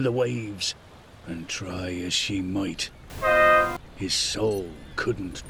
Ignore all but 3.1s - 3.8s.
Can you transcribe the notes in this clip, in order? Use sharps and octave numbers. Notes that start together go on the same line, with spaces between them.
B3 F4 C5 D#5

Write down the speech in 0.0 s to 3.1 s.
the waves, and try as she might,